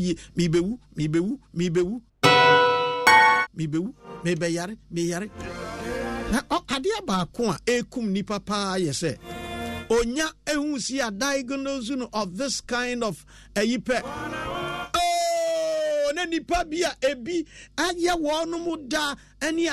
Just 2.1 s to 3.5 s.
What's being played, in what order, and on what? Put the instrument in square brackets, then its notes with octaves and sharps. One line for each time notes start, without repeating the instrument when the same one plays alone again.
[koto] B4 E5 F#5
[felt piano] A5 F#6 A#6 [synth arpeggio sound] C#6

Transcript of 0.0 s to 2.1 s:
yie. Mebɛwu mebɛwu mebɛwu